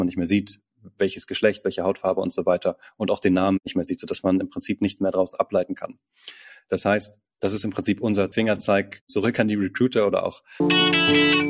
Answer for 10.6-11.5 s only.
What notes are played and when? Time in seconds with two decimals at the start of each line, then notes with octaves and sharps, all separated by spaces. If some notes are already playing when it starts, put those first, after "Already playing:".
Already playing: D3 F3
10.71 F#4
10.79 D3
10.93 E4
11.08 D3
11.15 E4
11.32 F#4